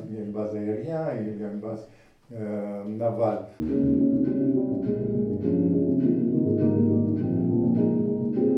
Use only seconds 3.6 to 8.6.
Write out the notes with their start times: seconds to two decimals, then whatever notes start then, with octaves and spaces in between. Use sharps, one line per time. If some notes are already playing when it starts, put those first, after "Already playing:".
Already playing: D#2
3.68 C#3 G#3 C#4
3.82 D#2
3.97 C#3 G#3 C#4
4.12 C3
4.27 G3 C#4
4.41 C3
4.55 G3 C#4
4.71 A#1
4.85 A#2 G#3
5.00 A#1
5.14 A#2 G#3
5.29 G2
5.43 F3 G#3 C#4
5.58 G2
5.73 F3 G#3 C#4
5.87 C3
6.02 D#3 A#3 F4
6.16 C3
6.32 D#3 A#3 F4
6.45 G#2
6.60 D#3 G3 A#3
6.75 G#2
6.89 D#3 G3 A#3
7.04 A#1
7.19 A#2 F3 C4
7.34 A#1
7.47 A#2 F3 C4
7.63 A#2
7.77 G#3 D#4
7.92 A#2
8.06 G#3 D#4
8.20 A#2
8.36 G3 C4 F4 G#4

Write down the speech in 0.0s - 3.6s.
Il y a une base aérienne et il y a une base euh, navale